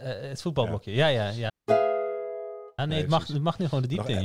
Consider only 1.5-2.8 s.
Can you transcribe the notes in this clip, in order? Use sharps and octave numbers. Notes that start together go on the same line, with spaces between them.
G#4 B4 E5 F5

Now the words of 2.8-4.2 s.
Nee, nee het, mag, het mag nu gewoon de diepte nog, in.